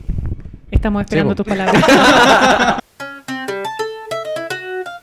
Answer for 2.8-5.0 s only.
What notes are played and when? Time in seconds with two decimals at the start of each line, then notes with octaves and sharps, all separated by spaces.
3.00 C#4
3.28 C4
3.48 G3
3.65 A5
3.79 A4
4.11 E5
4.25 D#5
4.36 E4
4.50 F#4
4.86 F5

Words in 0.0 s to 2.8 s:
Estamos esperando Sí, tus palabras.